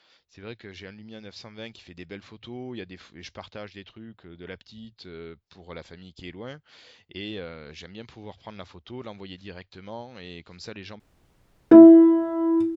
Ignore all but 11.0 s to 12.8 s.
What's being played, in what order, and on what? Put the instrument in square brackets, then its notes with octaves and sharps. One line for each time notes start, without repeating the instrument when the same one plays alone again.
[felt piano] E4